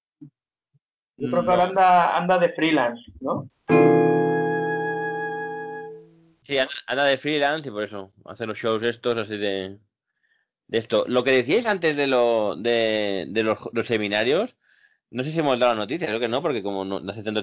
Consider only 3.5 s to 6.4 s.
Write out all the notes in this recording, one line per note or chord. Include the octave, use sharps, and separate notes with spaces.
C3 D#3 E3 D4 F4 A4 G#5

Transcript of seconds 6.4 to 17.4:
Sí, anda- anda de freelance y por eso hace los shows estos así de, de esto. Lo que decíais antes de, lo, de, de los, los seminarios, no sé si hemos dado la noticia, creo que no, porque como no, hace tanto